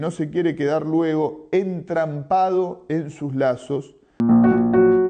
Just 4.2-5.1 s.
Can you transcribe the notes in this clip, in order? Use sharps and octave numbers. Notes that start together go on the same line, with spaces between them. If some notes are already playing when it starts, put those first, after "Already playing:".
Already playing: A#2
A#1
F#4
A#1
F#3 F#4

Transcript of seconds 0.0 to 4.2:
no se quiere quedar luego entrampado en sus lazos,